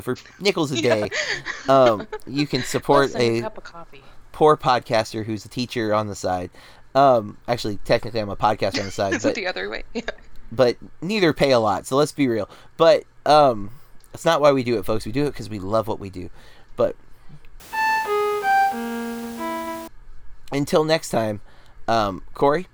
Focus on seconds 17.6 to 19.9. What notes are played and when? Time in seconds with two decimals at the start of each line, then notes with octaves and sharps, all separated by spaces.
17.74 A5
18.07 G#4
18.44 G5
18.74 A#3
19.38 E4